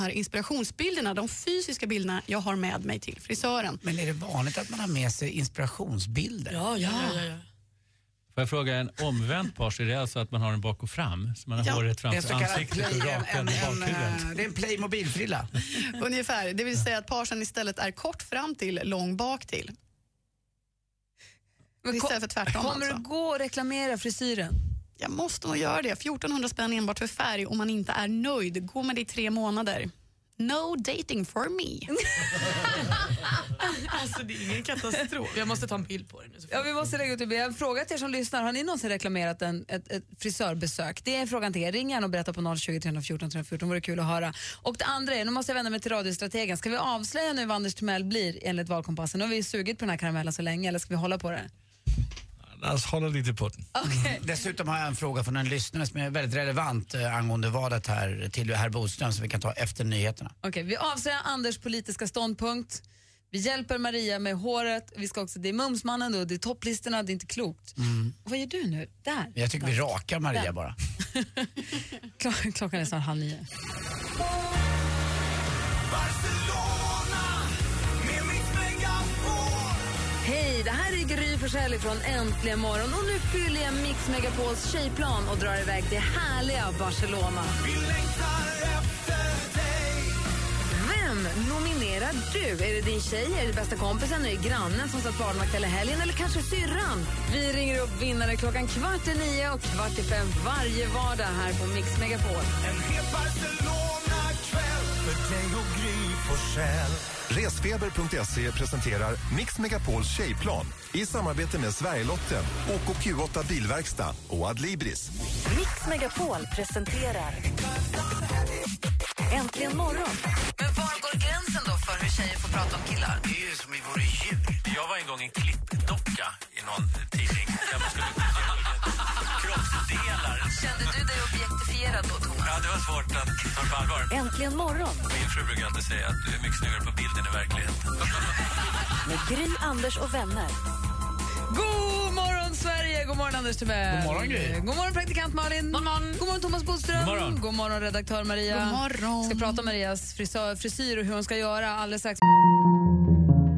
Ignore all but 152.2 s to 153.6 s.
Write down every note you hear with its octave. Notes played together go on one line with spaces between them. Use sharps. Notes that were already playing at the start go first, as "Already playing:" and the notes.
F3 A#5
F3
F3
E2
E2
C#3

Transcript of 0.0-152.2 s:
här inspirationsbilderna, de fysiska bilderna jag har med mig till frisören. Men är det vanligt att man har med sig inspirationsbilder? Ja, ja, ja. ja, ja. Får jag fråga, en omvänd page, är det alltså att man har den bak och fram? Så man har Ja, håret Det är en framför ansiktet play, och en, rakad en, en, bakhuvudet? eh, det är en Playmobil-frilla. Ungefär. Det vill säga att parsen istället är kort fram till, lång bak till. Men Istället för tvärtom Kommer alltså. du gå och reklamera frisyren? Jag måste nog göra det. 1400 spänn enbart för färg om man inte är nöjd. Gå med det i tre månader. No dating for me. Alltså det är ingen katastrof. Jag måste ta en bild på det nu. Ja, vi måste lägga ut det. Jag har frågat er som lyssnar, har ni någonsin reklamerat en, ett, ett frisörbesök? Det är frågan till er. Ring gärna och berätta på 020 314 314, vore kul att höra. Och det andra är, nu måste jag vända mig till radiostrategen. Ska vi avslöja nu vad Anders Timell blir enligt valkompassen? Nu har vi sugit på den här karamellen så länge, eller ska vi hålla på det? Låt oss hålla lite på den. Okej. Dessutom har jag en fråga från en lyssnare som är väldigt relevant eh, angående valet här till herr Bodström som vi kan ta efter nyheterna. Okej, vi avslöjar Anders politiska ståndpunkt. Vi hjälper Maria med håret. Vi ska också, det är Mumsmannen, då, det är topplistorna, det är inte klokt. Vad gör du nu? Där. Jag tycker vi rakar Maria Där. bara. Klock- Klockan är snart halv nio. Det här är Gry Forssell från Äntligen morgon. Och nu fyller jag Mix Megapols tjejplan och drar iväg till härliga Barcelona. Vem nominerar du? Är det din tjej, är det bästa kompisen, är det grannen som satt barnvakt hela helgen eller kanske syrran? Vi ringer upp vinnare klockan kvart i nio och kvart i fem varje vardag här på Mix Megapol. Resfeber.se presenterar Mix Megapols tjejplan i samarbete med Sverigelotten, OKQ8 Bilverkstad och Adlibris. Mix Megapol presenterar Äntligen morgon. Men var går gränsen då för hur tjejer får prata om killar? Det är ju som i våra djur. Jag var en gång en klippdocka i någon tidning där man skulle kroppsdelar. Kände du dig objektifierad då, Thomas? Ja, det var svårt att ta på allvar. Äntligen morgon Min fru brukar alltid säga att du är mycket snyggare på bilden i verkligheten. med Gry, Anders och vänner. God morgon, Sverige! God morgon, Anders Timell. God morgon, Gry. God morgon, praktikant Malin. God morgon, God morgon Thomas Bodström. God morgon. God morgon, redaktör Maria. God morgon. ska prata om Marias frisör, frisyr och hur hon ska göra alldeles strax.